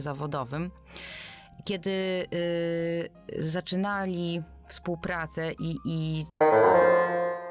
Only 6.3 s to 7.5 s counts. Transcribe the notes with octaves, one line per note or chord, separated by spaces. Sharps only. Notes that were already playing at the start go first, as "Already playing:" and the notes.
D#3
A2
F#2
F3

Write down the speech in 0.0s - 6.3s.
zawodowym. Kiedy y, zaczynali współpracę i, i